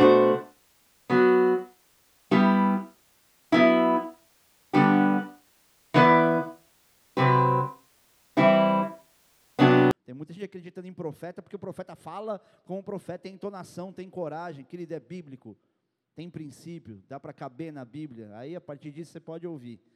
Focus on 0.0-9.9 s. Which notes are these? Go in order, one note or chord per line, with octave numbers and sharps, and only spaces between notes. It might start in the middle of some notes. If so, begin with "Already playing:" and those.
Already playing: B2 A3 D4 F#4 C5
F#3 B3 F#4
G3 B3 E4 G4
F#3 B3 E4
D3 G3 B3 D4 G4
E3 B3 E4 B4 D5
C3 F#3 C4 G4 B4
E3 G3 C4 E4
C3 F#3 B3 D4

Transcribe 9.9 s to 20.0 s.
Tem muita gente acreditando em profeta porque o profeta fala como um profeta, tem entonação, tem coragem, querido, é bíblico, tem princípio, dá para caber na Bíblia. Aí a partir disso você pode ouvir.